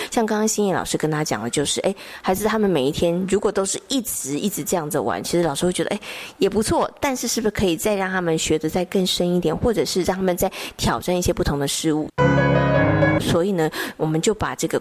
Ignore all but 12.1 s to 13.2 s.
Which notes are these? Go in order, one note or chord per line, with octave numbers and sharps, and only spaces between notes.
C#2 C#3 F3 B4
C#5
D#5
G#1 G#2 D#3 C#5
C#5